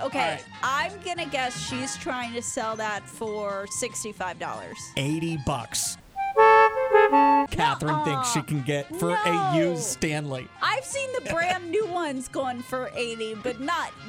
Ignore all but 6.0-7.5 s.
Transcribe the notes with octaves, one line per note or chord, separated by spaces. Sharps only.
G5
A4 C#5 C#6
C5
G#4 A4 C5
C#4 A5 C#6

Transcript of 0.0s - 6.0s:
Okay, All right. I'm gonna guess she's trying to sell that for sixty-five dollars. 80 bucks.